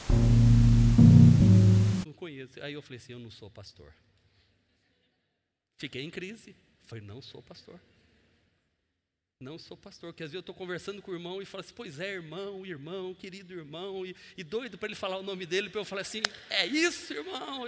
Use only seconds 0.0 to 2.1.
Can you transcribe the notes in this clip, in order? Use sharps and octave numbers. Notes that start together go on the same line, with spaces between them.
F1 F2 A#2
G#2 C3 E3 A#3
G#2 F#3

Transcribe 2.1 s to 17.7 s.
mundo? Conheço. Aí eu falei assim: eu não sou pastor. Fiquei em crise. Falei, não sou pastor. Não sou pastor, porque às vezes eu estou conversando com o irmão e falo assim, pois é, irmão, irmão, querido irmão, e, e doido para ele falar o nome dele, para eu falar assim, é isso, irmão,